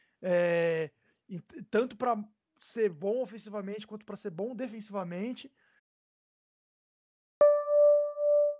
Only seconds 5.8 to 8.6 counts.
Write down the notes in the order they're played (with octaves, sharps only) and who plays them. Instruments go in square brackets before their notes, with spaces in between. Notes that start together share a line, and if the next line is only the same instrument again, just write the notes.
[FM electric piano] D5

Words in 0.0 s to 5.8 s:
É, tanto para ser bom ofensivamente quanto para ser bom defensivamente.